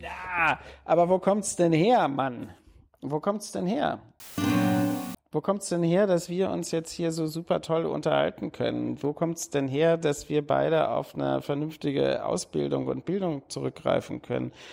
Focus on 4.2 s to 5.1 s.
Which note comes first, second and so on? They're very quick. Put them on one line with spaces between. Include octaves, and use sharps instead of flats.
D4 A#2 C4 B3 F#3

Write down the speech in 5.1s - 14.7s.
Wo kommt's denn her, dass wir uns jetzt hier so super toll unterhalten können? Wo kommt's denn her, dass wir beide auf eine vernünftige Ausbildung und Bildung zurückgreifen können?